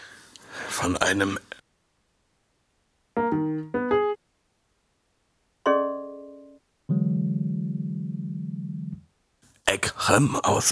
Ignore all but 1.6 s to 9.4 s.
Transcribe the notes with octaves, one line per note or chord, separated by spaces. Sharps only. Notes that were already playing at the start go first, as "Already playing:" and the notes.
A#3
D#3
B3
G#4
C#4 G#4 A4 D5 D#5 C6
D3 E3 F#3 G#3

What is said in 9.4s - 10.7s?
Ekrem aus